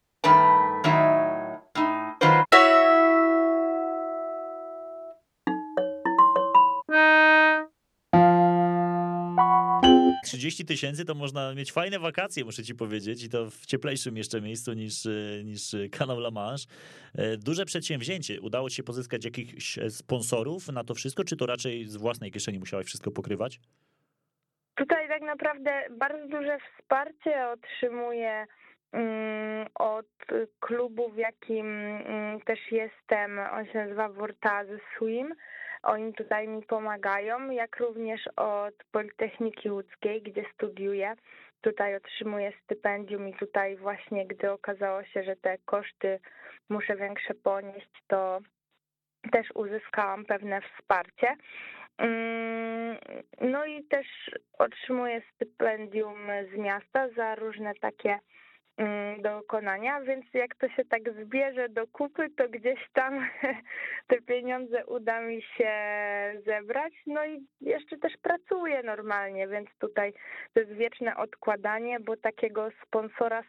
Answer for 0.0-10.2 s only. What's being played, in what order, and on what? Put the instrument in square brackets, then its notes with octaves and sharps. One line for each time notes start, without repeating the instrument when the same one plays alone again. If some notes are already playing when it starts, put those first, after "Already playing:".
[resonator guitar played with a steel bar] G2 D#3 A3 B4 A5
A2 D#3 F#3 D#4 E5
A2 D#4
D#3 F#3 F4 F#4 B4 C5
[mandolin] E4 F#4 C#5 E5
[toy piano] D#4
C#5
E4
C6
C#5
B5
[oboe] D#4
[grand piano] F3 [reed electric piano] F5
[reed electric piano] F#5 B5 C#6
[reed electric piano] C4 F4 G#4 [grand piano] G5 F#7